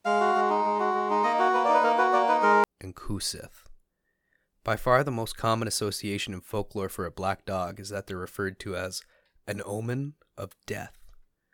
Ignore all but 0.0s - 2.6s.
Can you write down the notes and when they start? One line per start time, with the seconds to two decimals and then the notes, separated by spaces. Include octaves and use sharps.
0.05 G#3 F5
0.21 F#4
0.35 G#3
0.50 D#4
0.65 G#3
0.80 F#4
0.94 G#3
1.10 D#4
1.24 A#3 D#5
1.39 F#4
1.54 A#3 B4
1.65 D#4 D5
1.74 B4
1.83 A#3 A#4
1.98 F#4 B4
2.13 A#3 D5
2.28 D#4 B4
2.42 G#3 A#4